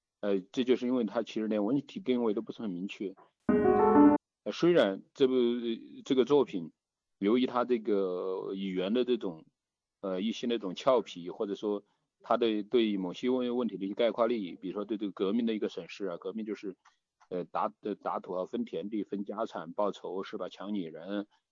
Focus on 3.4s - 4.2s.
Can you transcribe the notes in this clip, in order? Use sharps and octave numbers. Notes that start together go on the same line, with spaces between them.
G#3
F#4
A4
D4